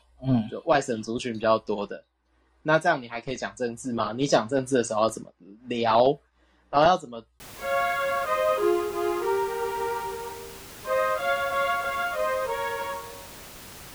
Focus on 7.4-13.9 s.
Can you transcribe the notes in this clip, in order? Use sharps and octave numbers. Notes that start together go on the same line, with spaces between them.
C#5 F5
C5 D#5
F4 G#4
F4 G#4
G4 A#4
C5 D#5
C#5 F5
C#5 F5
C#5 F5
C5 D#5
A#4 C#5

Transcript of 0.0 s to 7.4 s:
嗯，就外省族群比较多的。那这样你还可以讲政治吗？你讲政治的时候要怎么聊？然后要怎么？